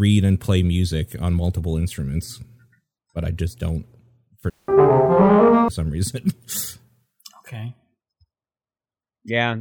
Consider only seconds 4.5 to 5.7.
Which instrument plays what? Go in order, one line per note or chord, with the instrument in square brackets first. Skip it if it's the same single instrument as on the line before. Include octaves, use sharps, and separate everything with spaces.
[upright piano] G4
[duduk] D3 [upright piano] G#4
[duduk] C3 [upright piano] G4
[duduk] F3 [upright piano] G4
[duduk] G3 [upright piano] G#4
[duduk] G#3
[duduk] A#3 [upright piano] A#4
[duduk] A#3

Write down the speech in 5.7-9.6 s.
some reason. Okay. yeah,